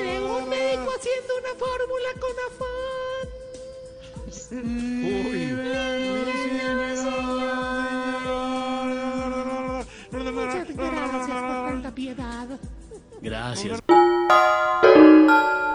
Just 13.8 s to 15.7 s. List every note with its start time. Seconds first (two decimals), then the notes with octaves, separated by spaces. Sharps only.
13.89 F4 G#5
14.30 D#5 F#5 C6 D#6 F6
14.83 F#4 A4 A#4 C#5 D5
14.95 D#4
15.28 A5 F6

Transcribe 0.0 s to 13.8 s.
de un médico haciendo una fórmula con afán. Muchas gracias.